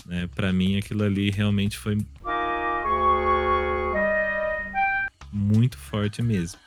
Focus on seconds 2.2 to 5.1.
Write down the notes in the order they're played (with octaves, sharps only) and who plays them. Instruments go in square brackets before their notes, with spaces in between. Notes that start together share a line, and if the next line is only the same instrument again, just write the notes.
[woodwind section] D#4 F4 A#4 D#5 G#5 D6
D2 G#4 C#6
G3 D#5
G5